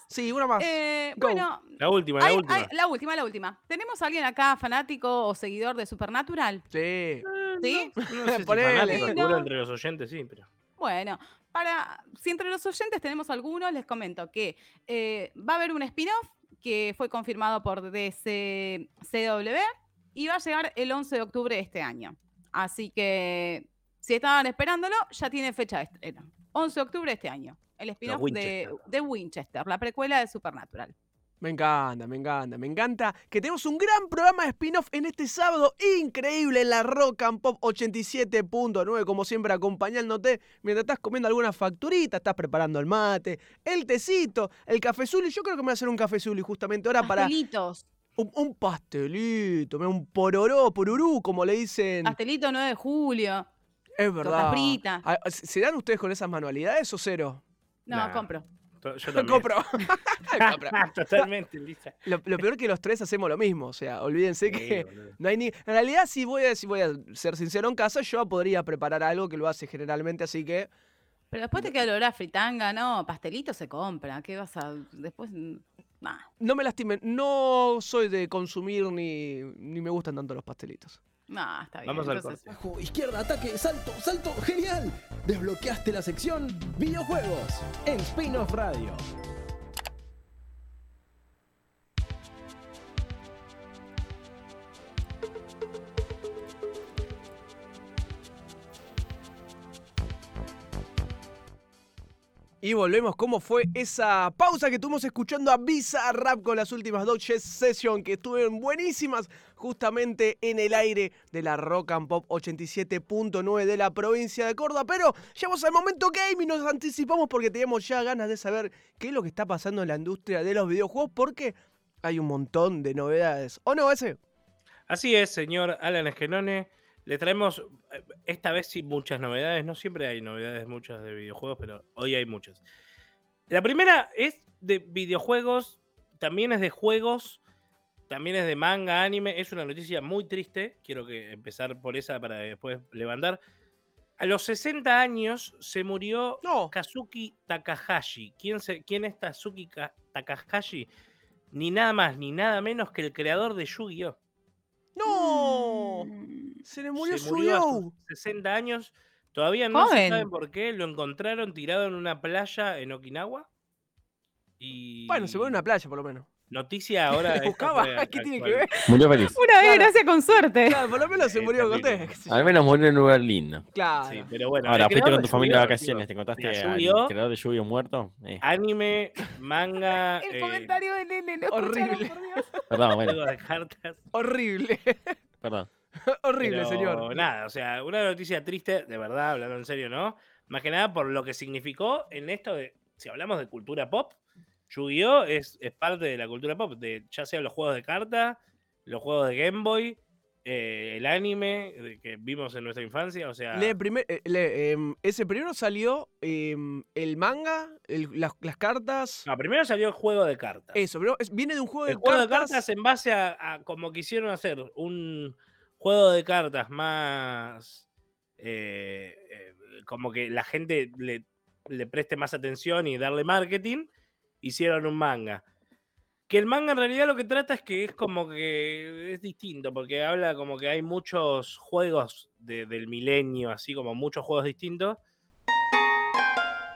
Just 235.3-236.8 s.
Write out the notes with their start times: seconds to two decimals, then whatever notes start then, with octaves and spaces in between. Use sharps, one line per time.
235.48 A#5
235.72 G#4 A5 A#5 C#6
236.14 G5 G#5 C6
236.37 F5